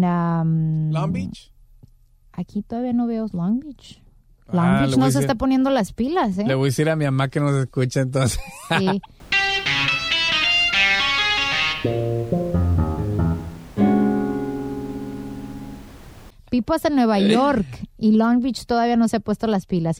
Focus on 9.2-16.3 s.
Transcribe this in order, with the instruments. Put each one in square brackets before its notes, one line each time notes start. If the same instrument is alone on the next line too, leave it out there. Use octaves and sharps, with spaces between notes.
[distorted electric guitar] G4
C#3
E5
E4
D#4
F5
G3
C#4
G#4
C#4
D#3
[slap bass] A#2
F3
F2
D#2
G#2
E2
[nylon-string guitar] C3 G#3 C#4 D4 F#4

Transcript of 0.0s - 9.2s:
um, Long Beach. aquí todavía no veo Long Beach. Long Ah, Beach le voy no se está poniendo las pilas, ¿eh? Le voy a decir a mi mamá que nos escucha entonces. Sí.